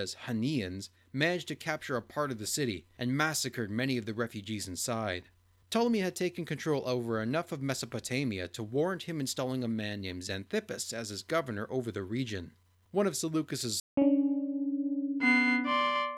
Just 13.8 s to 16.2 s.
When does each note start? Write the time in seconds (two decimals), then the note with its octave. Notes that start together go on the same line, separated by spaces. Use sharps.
13.97 C#4 D4
15.21 B3 C7
15.66 D5 C6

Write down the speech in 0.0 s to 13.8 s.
as Haneans, managed to capture a part of the city and massacred many of the refugees inside. Ptolemy had taken control over enough of Mesopotamia to warrant him installing a man named Xanthippus as his governor over the region. One of Seleucus's